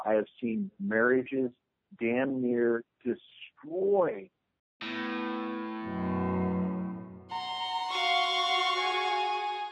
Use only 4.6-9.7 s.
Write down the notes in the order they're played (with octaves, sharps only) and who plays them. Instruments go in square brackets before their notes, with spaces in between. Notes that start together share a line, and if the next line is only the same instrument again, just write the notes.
[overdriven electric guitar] A2 [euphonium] B3
[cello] F#2 [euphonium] B2
[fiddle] F#5 C6 [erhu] A#5
[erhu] F#4 [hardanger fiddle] F5 C#6
[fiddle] G#4 G#5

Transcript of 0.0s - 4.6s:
I have seen marriages damn near destroyed